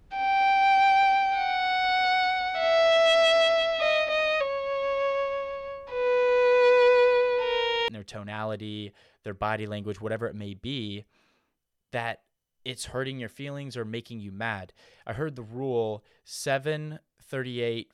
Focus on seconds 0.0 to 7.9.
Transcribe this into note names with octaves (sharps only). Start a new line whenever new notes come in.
G5
F#5
E5
D#5
D#5
C#5
B4
A#4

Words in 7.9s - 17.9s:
in their tonality their body language whatever it may be that it's hurting your feelings or making you mad. I heard the rule 7 38